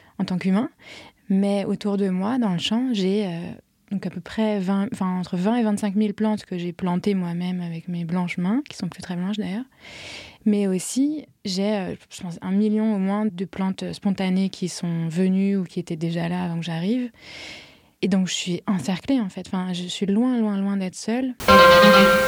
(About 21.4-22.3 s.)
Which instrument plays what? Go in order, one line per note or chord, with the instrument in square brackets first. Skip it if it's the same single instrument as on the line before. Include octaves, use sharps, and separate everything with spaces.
[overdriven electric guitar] G3 [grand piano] C5
[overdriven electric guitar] F3
F3
G#3
G3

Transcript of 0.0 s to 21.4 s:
en tant qu'humain, mais autour de moi, dans le champ, j'ai euh, donc à peu près 20, enfin, entre 20 et 25 000 plantes que j'ai plantées moi-même avec mes blanches mains, qui sont plus très blanches d'ailleurs. Mais aussi, j'ai, euh, un million au moins de plantes spontanées qui sont venues ou qui étaient déjà là avant que j'arrive. Et donc, je suis encerclée, en fait. Je suis loin, loin, loin d'être seule.